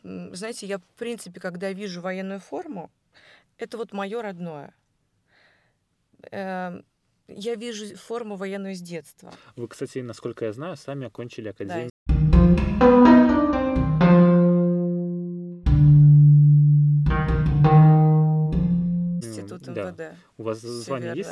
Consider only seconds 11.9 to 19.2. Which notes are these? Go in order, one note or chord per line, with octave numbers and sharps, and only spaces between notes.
D#3
F3
G#3
B3
D#4
D4
C4
D#3
F3
D3
F3
D#3
D#3
D3
D#3
F3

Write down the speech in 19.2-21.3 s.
Да, институт МВД. Да. У вас Все звание верно.